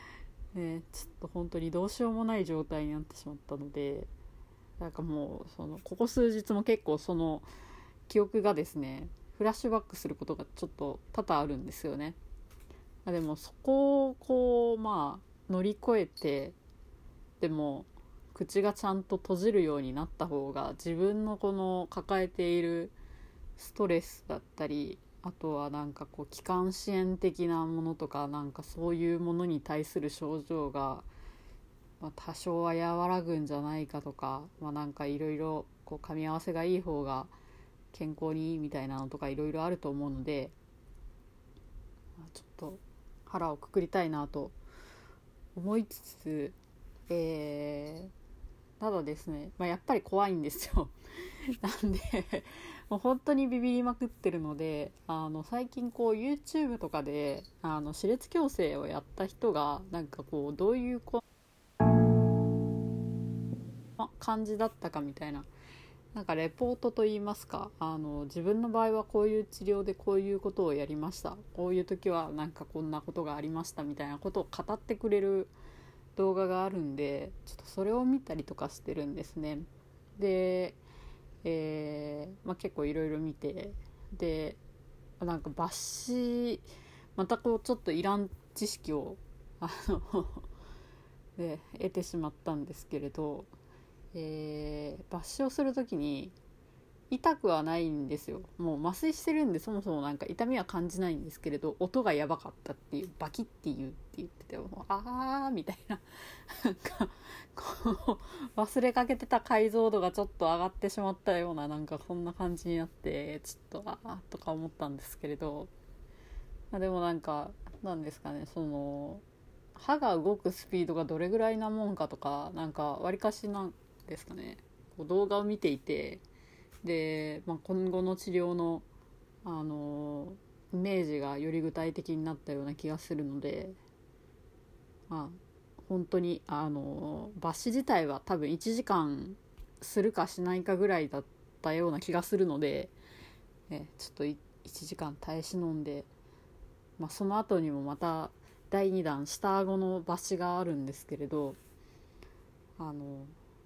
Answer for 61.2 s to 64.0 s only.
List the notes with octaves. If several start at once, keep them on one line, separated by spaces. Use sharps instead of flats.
A#1 A3 G#5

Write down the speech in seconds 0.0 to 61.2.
ねちょっと本当にどうしようもない状態になってしまったのでなんかもうそのここ数日も結構その記憶がですねフラッシュバックすることがちょっと多々あるんですよね。でもそこをこうまあ乗り越えてでも口がちゃんと閉じるようになった方が自分のこの抱えているストレスだったりあとはなんかこう気管支炎的なものとかなんかそういうものに対する症状がまあ、多少は和らぐんじゃないかとか、まあ、なんかいろいろこう噛み合わせがいい方が健康にいいみたいなのとかいろいろあると思うので、まあ、ちょっと腹をくくりたいなと思いつつ、えー、ただですね、まあ、やっぱり怖いんですよ。なんで もう本当にビビりまくってるのであの最近こう YouTube とかであの歯列矯正をやった人がなんかこうどういう